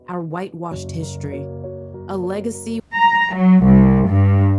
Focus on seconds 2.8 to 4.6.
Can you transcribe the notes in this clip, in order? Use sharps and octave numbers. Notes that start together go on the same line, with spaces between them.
A#5
F#3
C2
G2